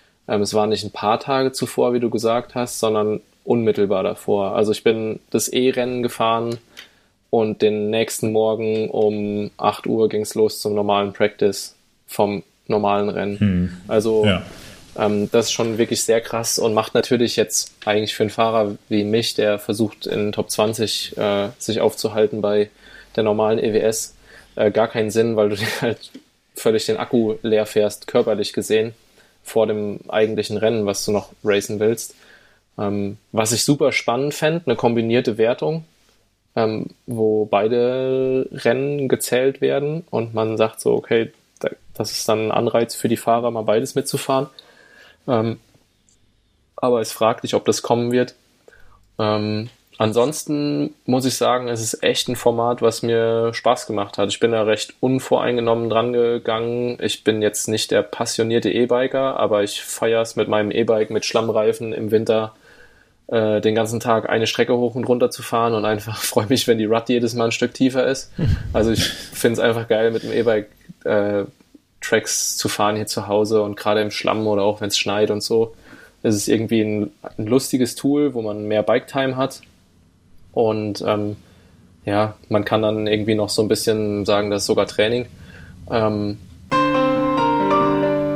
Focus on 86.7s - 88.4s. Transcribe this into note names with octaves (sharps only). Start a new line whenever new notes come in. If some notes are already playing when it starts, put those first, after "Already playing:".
D3 C5 C6
C4
D3
D3 A#4 A#5
G3
D5 D6
D3
D4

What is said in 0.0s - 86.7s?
ähm, es war nicht ein paar Tage zuvor, wie du gesagt hast, sondern unmittelbar davor. Also ich bin das E-Rennen gefahren und den nächsten Morgen um 8 Uhr ging es los zum normalen Practice vom normalen Rennen. Hm. Also ja. Ähm, das ist schon wirklich sehr krass und macht natürlich jetzt eigentlich für einen Fahrer wie mich, der versucht in Top 20 äh, sich aufzuhalten bei der normalen EWS, äh, gar keinen Sinn, weil du halt völlig den Akku leer fährst, körperlich gesehen, vor dem eigentlichen Rennen, was du noch racen willst. Ähm, was ich super spannend fände, eine kombinierte Wertung, ähm, wo beide Rennen gezählt werden und man sagt so, okay, da, das ist dann ein Anreiz für die Fahrer, mal beides mitzufahren. Ähm, aber es fragt dich, ob das kommen wird. Ähm, ansonsten muss ich sagen, es ist echt ein Format, was mir Spaß gemacht hat. Ich bin da recht unvoreingenommen dran gegangen. Ich bin jetzt nicht der passionierte E-Biker, aber ich feiere es mit meinem E-Bike mit Schlammreifen im Winter äh, den ganzen Tag eine Strecke hoch und runter zu fahren und einfach freue mich, wenn die Rut jedes Mal ein Stück tiefer ist. Also ich finde es einfach geil, mit dem E-Bike äh, Tracks zu fahren hier zu Hause und gerade im Schlamm oder auch wenn es schneit und so. Es ist irgendwie ein, ein, lustiges Tool, wo man mehr Bike-Time hat. Und ähm, ja, man kann dann irgendwie noch so ein bisschen sagen, das ist sogar Training. Ähm,